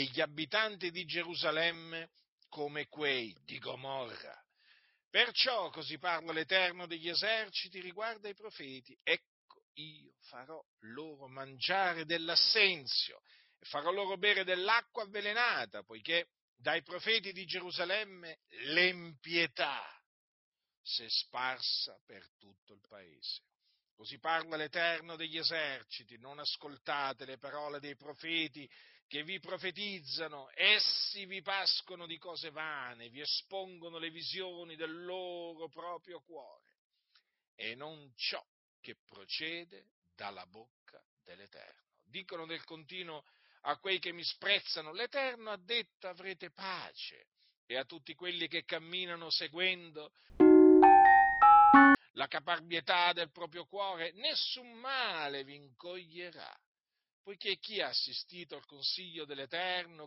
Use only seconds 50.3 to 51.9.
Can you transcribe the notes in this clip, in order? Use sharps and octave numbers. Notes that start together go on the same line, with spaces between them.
D#4 F#4
G5 A5
A#6
G#5 E6
C#4 C#6 F#6 A6